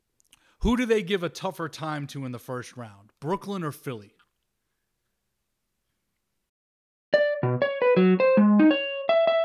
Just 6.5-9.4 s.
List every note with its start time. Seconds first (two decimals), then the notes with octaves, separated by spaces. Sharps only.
7.14 D5
7.43 B2
7.62 C#5
7.82 B4
7.97 F#3
8.20 C5
8.37 G#3
8.59 D#4
8.71 C#5
9.09 E5
9.27 E5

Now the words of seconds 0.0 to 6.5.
who do they give a tougher time to in the first round? Brooklyn or Philly?